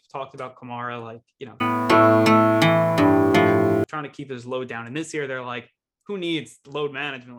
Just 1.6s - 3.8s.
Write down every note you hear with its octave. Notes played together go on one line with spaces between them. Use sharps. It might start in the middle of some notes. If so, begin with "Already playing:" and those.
Already playing: A2 B3
A2 A3
A3
E3
G2
A2 F3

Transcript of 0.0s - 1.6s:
talked about Kamara like you know